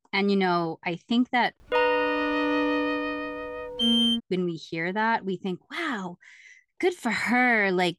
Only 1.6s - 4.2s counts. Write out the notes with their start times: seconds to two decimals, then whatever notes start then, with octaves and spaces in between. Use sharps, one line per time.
1.72 D4 B4 D#5 A#5
3.79 A#3 G7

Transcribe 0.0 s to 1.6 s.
And you know i think that